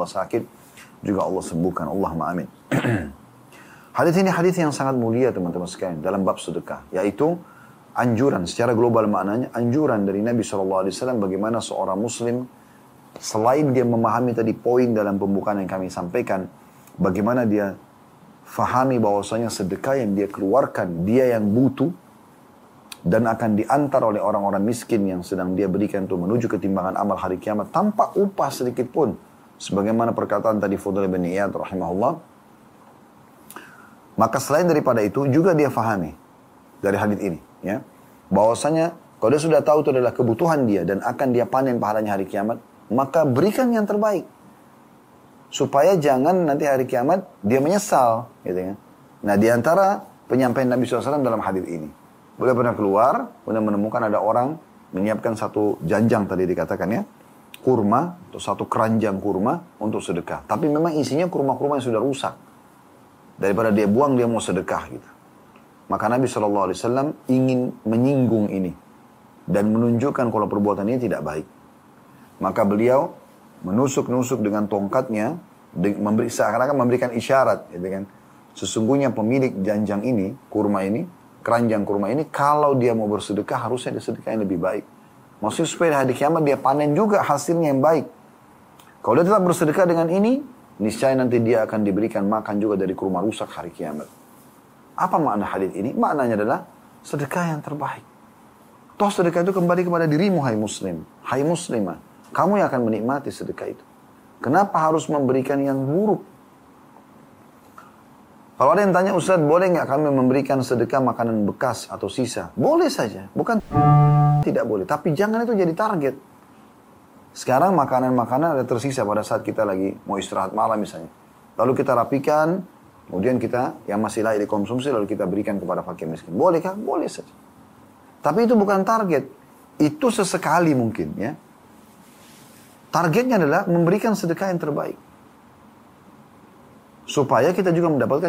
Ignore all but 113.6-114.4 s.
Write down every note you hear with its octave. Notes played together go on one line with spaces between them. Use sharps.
D3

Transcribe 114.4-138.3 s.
tidak boleh. Tapi jangan itu jadi target. Sekarang makanan-makanan ada tersisa pada saat kita lagi mau istirahat malam misalnya. Lalu kita rapikan, kemudian kita yang masih layak dikonsumsi lalu kita berikan kepada fakir miskin. Bolehkah? Boleh saja. Tapi itu bukan target. Itu sesekali mungkin ya. Targetnya adalah memberikan sedekah yang terbaik supaya kita juga mendapatkan